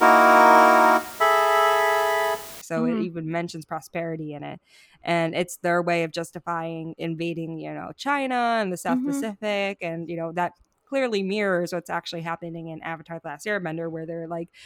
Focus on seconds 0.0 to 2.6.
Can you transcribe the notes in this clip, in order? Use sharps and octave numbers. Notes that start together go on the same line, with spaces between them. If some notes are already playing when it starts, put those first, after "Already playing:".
A#3 D#4 E4 F#4 A#4
G#4 A4 E5 B5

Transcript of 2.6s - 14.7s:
So Mhm. it even mentions prosperity in it and it's their way of justifying invading you know china and the south Mhm. pacific and you know that clearly mirrors what's actually happening in avatar the last airbender where they're like